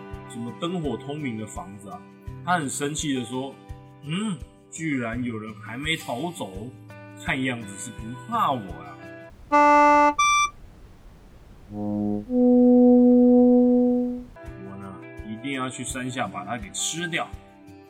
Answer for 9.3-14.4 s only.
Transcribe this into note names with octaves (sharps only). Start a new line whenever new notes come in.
D4
D6
G#2
B3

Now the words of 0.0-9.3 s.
什么灯火通明的房子啊，他很生气的说：“嗯，居然有人还没逃走，看样子是不怕我呀！